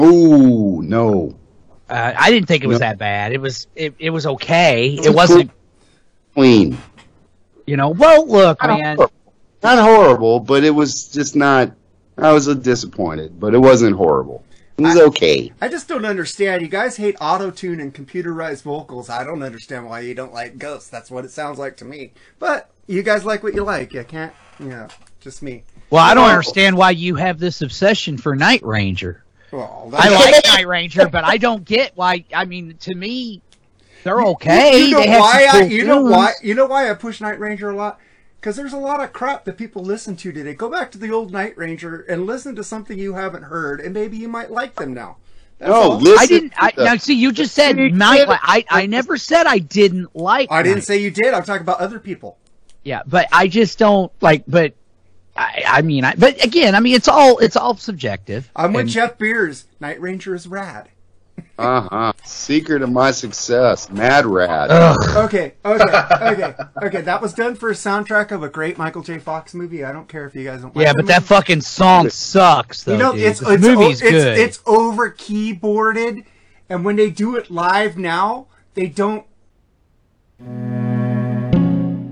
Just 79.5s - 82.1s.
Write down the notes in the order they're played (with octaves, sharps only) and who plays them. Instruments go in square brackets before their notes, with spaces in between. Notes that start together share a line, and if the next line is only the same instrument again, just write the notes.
[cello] B2 G#3
[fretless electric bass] F3 C#4